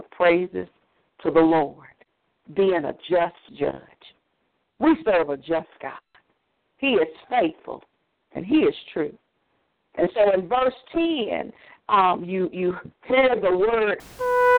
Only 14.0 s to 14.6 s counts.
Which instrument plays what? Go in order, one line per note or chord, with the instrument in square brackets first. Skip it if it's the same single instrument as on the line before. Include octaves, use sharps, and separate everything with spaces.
[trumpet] B4